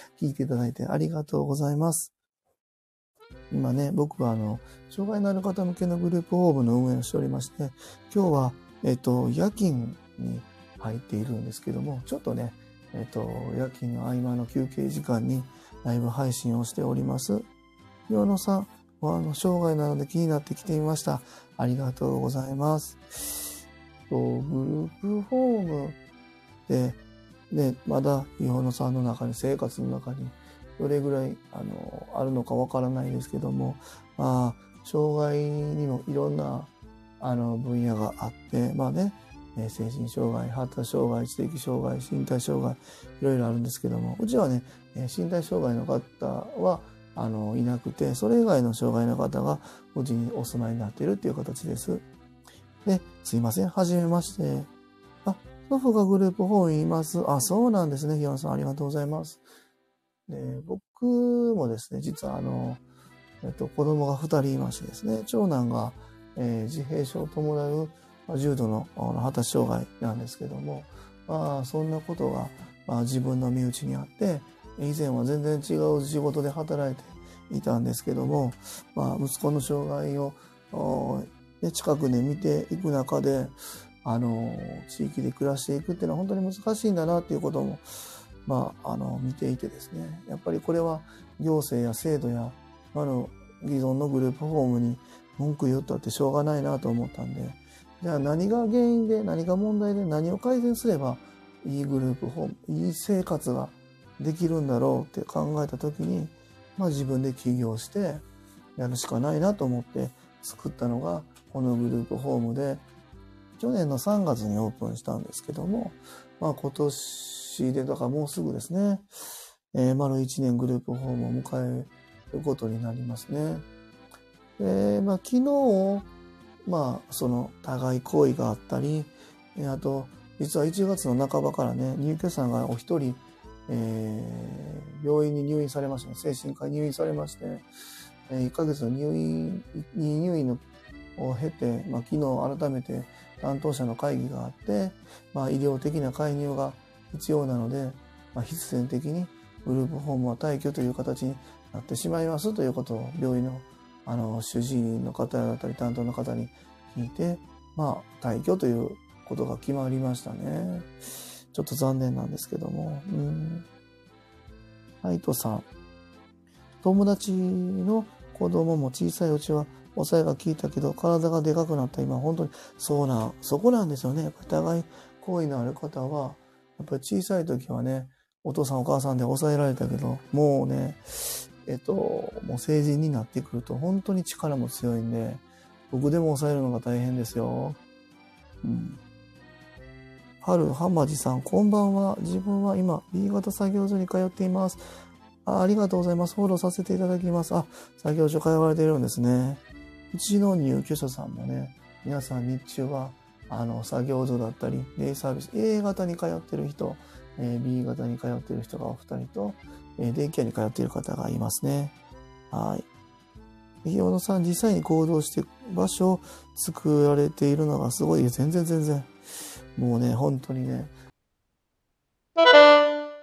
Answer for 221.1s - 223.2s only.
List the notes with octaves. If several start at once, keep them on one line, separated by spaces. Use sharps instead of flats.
E4
B4
D4